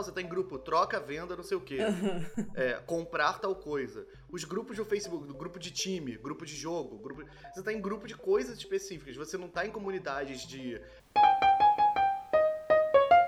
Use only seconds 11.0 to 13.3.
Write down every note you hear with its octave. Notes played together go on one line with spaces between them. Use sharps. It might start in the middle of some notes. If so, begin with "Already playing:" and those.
G#5
G5
G5
G#5
G#5
G5
D#5
D#5
C#5
F5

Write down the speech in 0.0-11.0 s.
Você tá em grupo troca, venda, não sei o quê. É, comprar tal coisa. Os grupos do Facebook, do grupo de time, grupo de jogo, grupo. Você tá em grupo de coisas específicas. Você não tá em comunidades de.